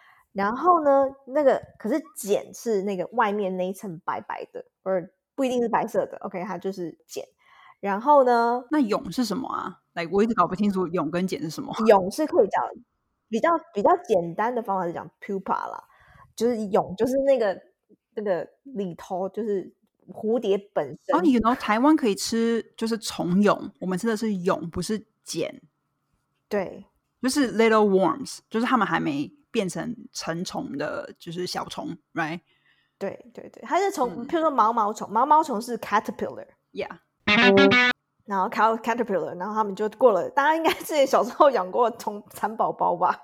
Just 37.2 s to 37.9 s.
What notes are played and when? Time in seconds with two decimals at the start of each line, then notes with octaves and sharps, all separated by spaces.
37.28 G#3
37.38 A#3
37.42 G3 B3
37.58 C#4
37.72 B3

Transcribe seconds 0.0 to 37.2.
然后呢，那个可是茧是那个外面那一层白白的，或者 不一定是白色的。OK，它就是茧。然后呢，那蛹是什么啊？来，我一直搞不清楚蛹跟茧是什么。蛹是可以讲 比较比较简单的方法是讲 pupa 啦，就是蛹就是那个那个里头就是蝴蝶本身。哦，你 know 台湾可以吃就是虫蛹，我们吃的是蛹，不是茧。对，就是 little worms，就是他们还没变成成虫的，就是小虫，right？对对对，它是从，譬如说毛毛虫，毛毛虫是 caterpillar，yeah，